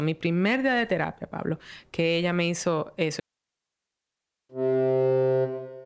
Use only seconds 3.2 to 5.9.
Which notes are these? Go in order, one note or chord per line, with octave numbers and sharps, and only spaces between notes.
C3